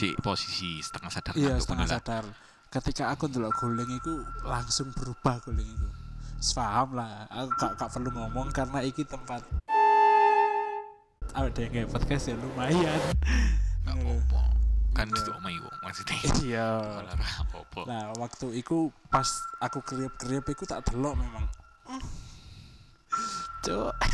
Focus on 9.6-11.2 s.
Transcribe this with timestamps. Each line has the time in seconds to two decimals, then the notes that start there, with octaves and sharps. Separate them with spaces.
9.70 G#4 A5